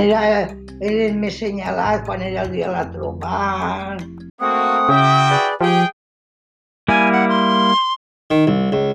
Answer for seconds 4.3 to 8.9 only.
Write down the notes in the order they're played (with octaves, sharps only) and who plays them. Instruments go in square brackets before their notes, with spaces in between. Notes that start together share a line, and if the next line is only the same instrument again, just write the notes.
[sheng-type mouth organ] A3 C4 F#5 [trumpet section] A#3 F#4 [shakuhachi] D#6
[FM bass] C#3 [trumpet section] E4 F#4 G5 [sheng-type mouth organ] E5
[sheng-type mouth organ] G#4 B4 D5
[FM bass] F3 [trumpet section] G#3 G#4 G5 [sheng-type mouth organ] G4
[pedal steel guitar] G3 A#3 E4 [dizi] G#5
[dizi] F#5
C6
[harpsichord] D#3
C2
C#2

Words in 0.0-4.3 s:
era, eren més senyalats, quan era el dia de la trobant,